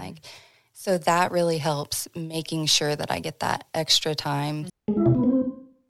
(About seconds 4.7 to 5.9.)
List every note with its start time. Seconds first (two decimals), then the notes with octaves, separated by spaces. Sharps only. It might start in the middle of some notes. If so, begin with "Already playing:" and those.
4.88 G#3
4.97 E4
5.06 C3
5.15 B3
5.24 C4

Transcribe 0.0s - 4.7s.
Like. So that really helps making sure that I get that extra time Mm-hmm.